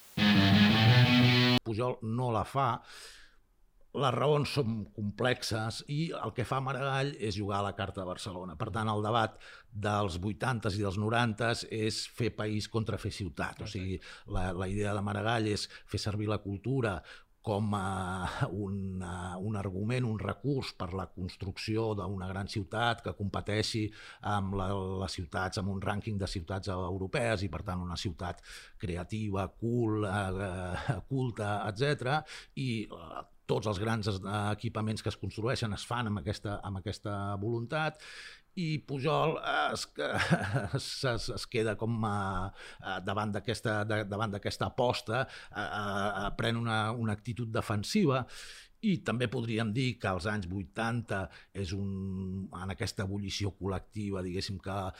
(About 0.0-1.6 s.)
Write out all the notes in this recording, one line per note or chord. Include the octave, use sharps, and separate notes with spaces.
G#2
G2
G#2
A2
B2
B2
B2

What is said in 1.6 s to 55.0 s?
Pujol no la fa, les raons són complexes i el que fa Maragall és jugar a la carta de Barcelona. Per tant, el debat dels 80s i dels 90s és fer país contra fer ciutat. O sigui, la, la idea de Maragall és fer servir la cultura com a un, a un argument, un recurs per la construcció d'una gran ciutat que competeixi amb la, les ciutats, amb un rànquing de ciutats europees i, per tant, una ciutat creativa, cool, eh, culta, etc. I eh, tots els grans equipaments que es construeixen es fan amb aquesta, amb aquesta voluntat i Pujol es, es, es, es queda com a, a, davant d'aquesta davant d'aquesta aposta, a, a, a, pren una, una actitud defensiva I també podríem dir que als anys 80 és un, en aquesta ebullició col·lectiva, diguéssim que